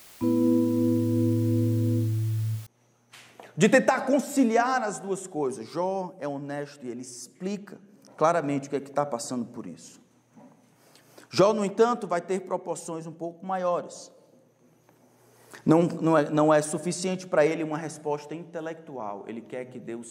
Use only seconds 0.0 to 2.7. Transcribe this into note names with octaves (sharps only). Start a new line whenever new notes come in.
A2 B3 E4 B4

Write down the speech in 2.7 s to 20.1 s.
De tentar conciliar as duas coisas. Jó é honesto e ele explica claramente o que é que está passando por isso. Jó, no entanto, vai ter proporções um pouco maiores. Não, não, é, não é suficiente para ele uma resposta intelectual, ele quer que Deus